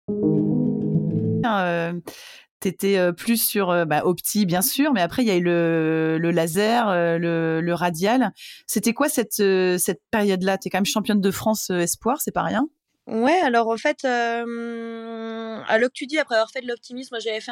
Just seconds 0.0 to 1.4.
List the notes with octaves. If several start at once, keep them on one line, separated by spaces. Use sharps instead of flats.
G#3
D#3
D#3
B3
G#3
D#3
E3
A2
A2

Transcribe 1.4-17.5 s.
Hein, tu étais plus sur bah, opti bien sûr, mais après il y a eu le, le laser, le, le, radial. C'était quoi cette, cette période-là? Tu es quand même championne de France espoir, c'est pas rien? Ouais, alors en fait, euh, à l'Octudie, après avoir fait de l'optimisme, moi j'avais fait